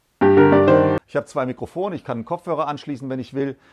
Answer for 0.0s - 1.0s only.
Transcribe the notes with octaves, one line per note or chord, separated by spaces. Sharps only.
G2 G4
D3 A#4
G2 D5
D#3 C5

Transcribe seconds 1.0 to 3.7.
Ich habe zwei Mikrofone, ich kann einen Kopfhörer anschließen, wenn ich will.